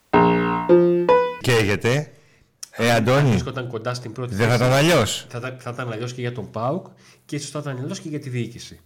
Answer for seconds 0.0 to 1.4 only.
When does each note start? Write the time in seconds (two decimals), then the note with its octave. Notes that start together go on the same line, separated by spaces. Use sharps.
0.13 A#1
0.69 F3
1.09 B4